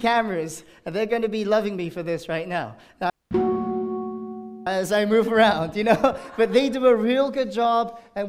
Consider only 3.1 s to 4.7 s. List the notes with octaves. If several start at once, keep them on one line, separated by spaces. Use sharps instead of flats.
A3 A#3 F#4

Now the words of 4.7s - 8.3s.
as I move around, you know. but they do a real good job, and